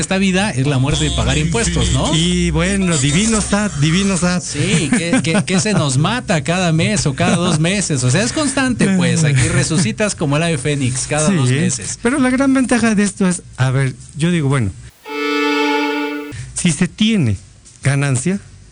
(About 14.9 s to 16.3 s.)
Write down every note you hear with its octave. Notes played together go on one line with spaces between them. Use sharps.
D4 A4 A#4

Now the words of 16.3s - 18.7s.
si se tiene ganancia,